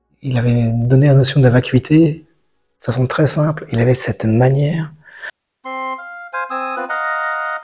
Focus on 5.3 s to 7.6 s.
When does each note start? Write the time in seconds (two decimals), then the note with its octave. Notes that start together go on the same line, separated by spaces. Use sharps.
5.65 C4 C6
5.98 F5
6.33 C5 F5 G#5
6.50 C4 G#5 D#6 E6
6.76 B3 C4 F4 B4
6.89 D#5 F5 F#5 A#5